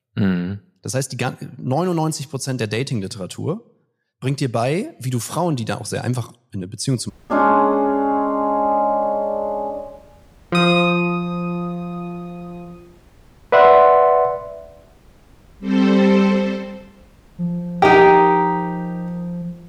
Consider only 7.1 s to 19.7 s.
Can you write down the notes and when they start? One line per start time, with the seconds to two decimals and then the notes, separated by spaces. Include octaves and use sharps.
7.30 G#3 C#4 D4 G#4
10.52 F3 D#6
13.52 B4 D5 E5 F#5 C6
15.59 G3 C4 A4 C5
17.39 F3
17.82 D#4 G4 A#4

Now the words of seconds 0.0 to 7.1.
Mhm. Das heißt, die 99 Prozent der Dating-Literatur bringt dir bei, wie du Frauen, die da auch sehr einfach in eine Beziehung zu